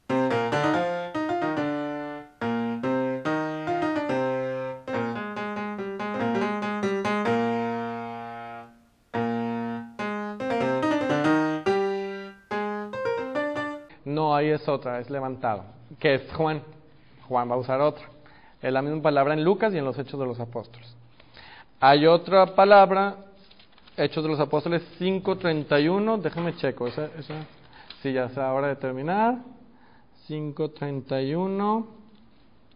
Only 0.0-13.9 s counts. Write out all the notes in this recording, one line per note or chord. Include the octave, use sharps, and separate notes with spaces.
C3 C4
A#2 A#3
D3 D4
D#4
F3 F4
D#4
F4
D#3 D#4
D3 D4
A#2 A#3
C3 C4
D#3 D#4
F4
D#4
D4
C3 C4
C4
A#2 A#3
G#3
G#3
G#3
G3
G#3
C4
A#2 A#3
G3
G#3
G#3
G3
G#3
A#2 A#3
A#2 A#3
G#3
C4
A#3
C3 C4
D#4
D4
C4
D3 D4
D#3 D#4
G3 G4
G#3 G#4
C5
A#4
C4 C5
D4 D5
D4 D5